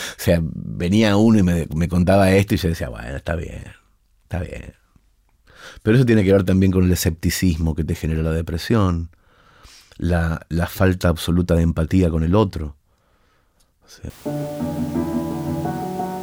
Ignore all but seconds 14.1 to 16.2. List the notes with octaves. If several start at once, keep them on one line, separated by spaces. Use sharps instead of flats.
D3 D4
D3
E2
E2
E2 E4
E2
D3
E2
F#3 F#4
F#3
F#3 F#4